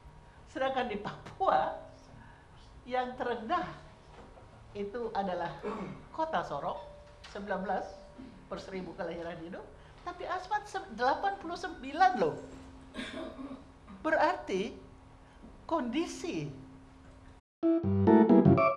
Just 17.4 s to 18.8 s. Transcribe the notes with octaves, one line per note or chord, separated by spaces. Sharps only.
E4
G2
G#3 A3 E4 F#4 A4 A#4
G3 A#3 B3 E4 G#4
F#2 C#3 E3 F3 G3
C#5 E5 D6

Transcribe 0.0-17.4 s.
Sedangkan di Papua yang terendah itu adalah kota Sorong 19 per seribu kelahiran hidup. Tapi Asmat 89 loh. Berarti kondisi